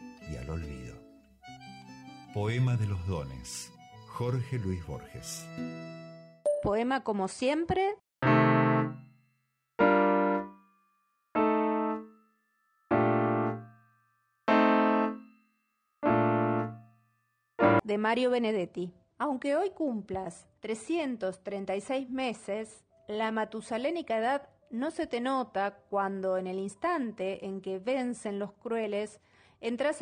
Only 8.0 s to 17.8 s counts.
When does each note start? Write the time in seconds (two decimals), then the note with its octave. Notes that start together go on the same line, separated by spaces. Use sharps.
8.22 C3 D#3 A3
9.79 G3 D4 F4 A#4
11.35 A3 D#4 A4
12.91 A#2 A3 D4 G4
14.48 A3 C4 D#4
16.03 A#2 A3 D4
17.59 A2 G3 D4 F4 A#4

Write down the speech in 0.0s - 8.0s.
y al olvido. Poema de los dones, Jorge Luis Borges. Poema como siempre